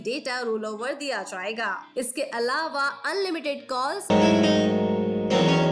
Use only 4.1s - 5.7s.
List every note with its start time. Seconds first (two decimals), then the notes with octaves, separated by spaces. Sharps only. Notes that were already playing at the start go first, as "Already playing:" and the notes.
Already playing: G#2 D#3 F#3 A3
4.22 E4
4.43 D#4
5.30 E2 D#3 F#3 C4
5.48 C#4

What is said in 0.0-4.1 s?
डेटा रोल ओवर दिया जाएगा। इसके अलावा अनलिमिटेड कॉल्स